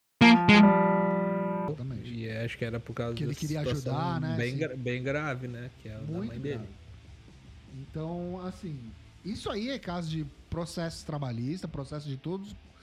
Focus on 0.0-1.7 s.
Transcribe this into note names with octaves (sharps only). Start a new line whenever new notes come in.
F3 A#3
G#3
F3
G3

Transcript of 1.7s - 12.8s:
Exatamente. E acho que era por causa Que ele queria ajudar, né, Bem, assim. bem grave, né? Que é o da Muito mãe dele. grave. Então, assim, isso aí é caso de processo trabalhista, processo de todos,